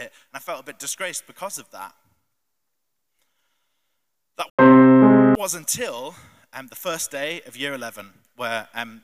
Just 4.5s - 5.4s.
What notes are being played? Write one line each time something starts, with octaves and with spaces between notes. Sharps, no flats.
C3 C5
G#3